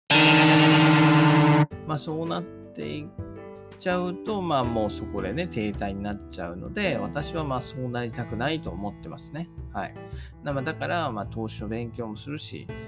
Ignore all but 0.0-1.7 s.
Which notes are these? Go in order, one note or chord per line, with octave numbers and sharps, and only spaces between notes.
D3 D#3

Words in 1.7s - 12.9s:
まあそうなっていちゃうと、まあもうそこでね、停滞になっちゃうので、私はまあそうなりたくないと思ってますね。はい。だから、まあ投資の勉強もするし、